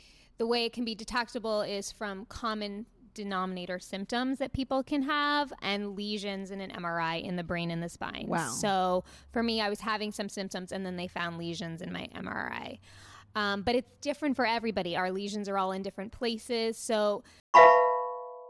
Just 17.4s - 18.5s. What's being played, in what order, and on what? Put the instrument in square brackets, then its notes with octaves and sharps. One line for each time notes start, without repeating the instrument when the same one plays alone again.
[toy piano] B4 E5 F5 A5 B5 C#6